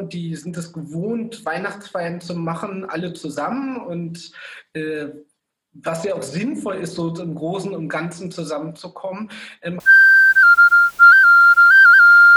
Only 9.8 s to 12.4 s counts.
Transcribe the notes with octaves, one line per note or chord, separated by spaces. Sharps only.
G6
G6
F6
F6
F6
F6
G6
F6
F6
G6
F6
G6
F6